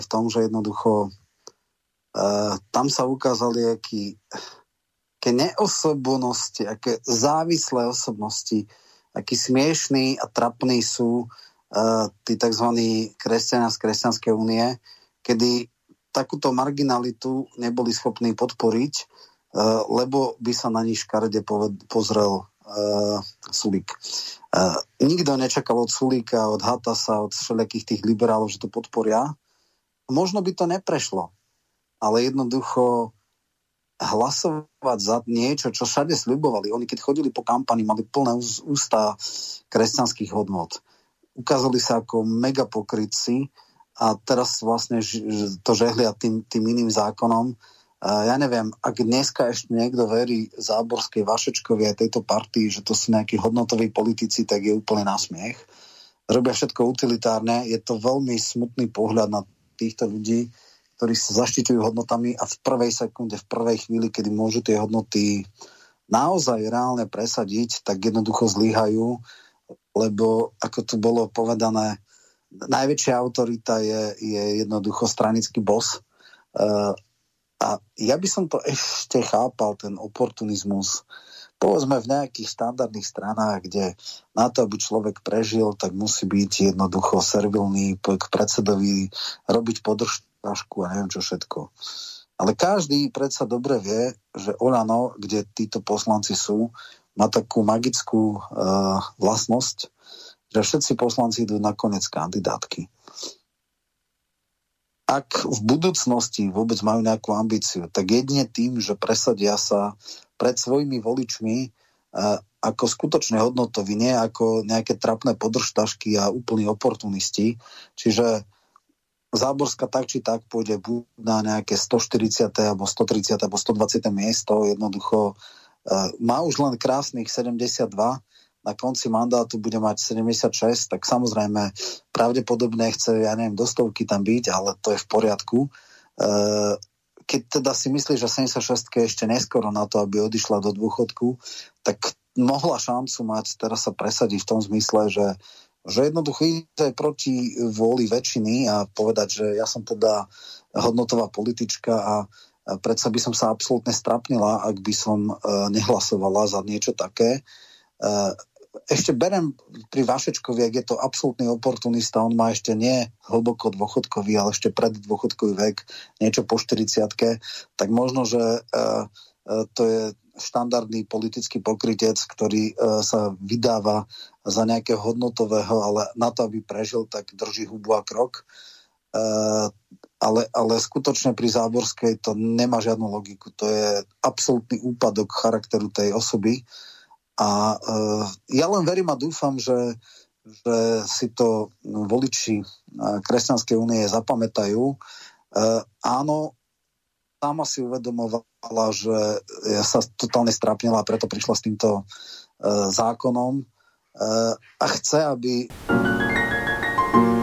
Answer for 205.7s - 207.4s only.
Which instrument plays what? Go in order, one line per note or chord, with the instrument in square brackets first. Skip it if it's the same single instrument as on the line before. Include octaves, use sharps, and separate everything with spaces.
[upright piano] C2 A#2 F#3 C#4 F6
F#6
G#6
C7
A#6
G#6
G#6
A#6
C6
A#2 F#3 A#3 C6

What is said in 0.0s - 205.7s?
je v tom, že jednoducho e, tam sa ukázali aký, aké neosobnosti, aké závislé osobnosti aký smiešný a trapný sú uh, tí tzv. kresťania z Kresťanskej únie, kedy takúto marginalitu neboli schopní podporiť, uh, lebo by sa na nich škarde pozrel uh, Sulík. Uh, nikto nečakal od Sulíka, od Hatasa, od všelijakých tých liberálov, že to podporia. Možno by to neprešlo, ale jednoducho hlasovať za niečo, čo všade sľubovali. Oni keď chodili po kampani, mali plné ústa kresťanských hodnot. Ukázali sa ako mega pokrytci a teraz vlastne to žehlia tým, tým iným zákonom. Ja neviem, ak dneska ešte niekto verí Záborskej Vašečkovi a tejto partii, že to sú nejakí hodnotoví politici, tak je úplne na smiech. Robia všetko utilitárne. Je to veľmi smutný pohľad na týchto ľudí ktorí sa zaštiťujú hodnotami a v prvej sekunde, v prvej chvíli, kedy môžu tie hodnoty naozaj reálne presadiť, tak jednoducho zlyhajú, lebo ako tu bolo povedané, najväčšia autorita je, je jednoducho stranický bos. Uh, a ja by som to ešte chápal, ten oportunizmus, povedzme v nejakých štandardných stranách, kde na to, aby človek prežil, tak musí byť jednoducho servilný k predsedovi, robiť podrž, Pašku a neviem čo všetko. Ale každý predsa dobre vie, že Olano, kde títo poslanci sú, má takú magickú uh, vlastnosť, že všetci poslanci idú na konec kandidátky. ak v budúcnosti vôbec majú nejakú ambíciu, tak jedine tým, že presadia sa pred svojimi voličmi uh, ako skutočne hodnotoví, nie ako nejaké trapné podržtašky a úplní oportunisti. Čiže Záborská tak či tak pôjde buď na nejaké 140. alebo 130. alebo 120. miesto. Jednoducho uh, má už len krásnych 72 na konci mandátu bude mať 76, tak samozrejme pravdepodobne chce, ja neviem, do stovky tam byť, ale to je v poriadku. Uh, keď teda si myslí, že 76 je ešte neskoro na to, aby odišla do dôchodku, tak mohla šancu mať teraz sa presadiť v tom zmysle, že, že jednoducho ide proti vôli väčšiny a povedať, že ja som teda hodnotová politička a predsa by som sa absolútne strapnila, ak by som uh, nehlasovala za niečo také. Uh, ešte berem pri Vašečkovi, ak je to absolútny oportunista, on má ešte nie hlboko dôchodkový, ale ešte pred dôchodkový vek, niečo po 40 tak možno, že uh, to je štandardný politický pokrytec, ktorý uh, sa vydáva za nejakého hodnotového, ale na to, aby prežil, tak drží hubu a krok. Uh, ale, ale skutočne pri Záborskej to nemá žiadnu logiku. To je absolútny úpadok charakteru tej osoby. A uh, ja len verím a dúfam, že, že si to voliči Kresťanskej únie zapamätajú. Áno, sama si uvedomovala, že ja sa totálne strápnila a preto prišla s týmto uh, zákonom uh, a chce, aby